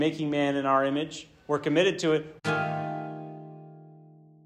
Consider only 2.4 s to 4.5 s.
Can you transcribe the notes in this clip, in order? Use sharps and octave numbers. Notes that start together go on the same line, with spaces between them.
D#3 A3 F4 G4 G#5